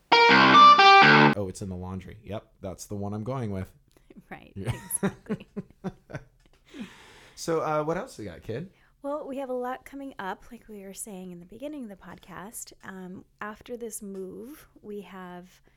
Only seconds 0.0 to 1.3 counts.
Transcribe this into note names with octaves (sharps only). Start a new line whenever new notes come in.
A#4
C2
D5
G4
D2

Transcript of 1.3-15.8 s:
Oh, it's in the laundry. Yep, that's the one I'm going with. Right. Exactly. So uh, what else we got, kid? Well, we have a lot coming up, like we were saying in the beginning of the podcast. Um, after this move, we have